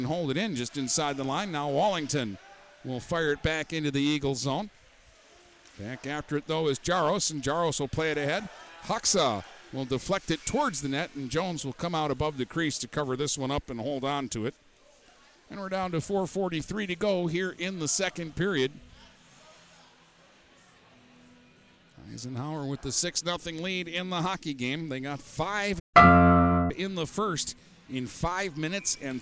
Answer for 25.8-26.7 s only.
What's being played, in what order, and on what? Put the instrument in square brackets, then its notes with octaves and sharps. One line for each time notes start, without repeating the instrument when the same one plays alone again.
[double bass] F2 [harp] F5 [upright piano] D6 E6 B6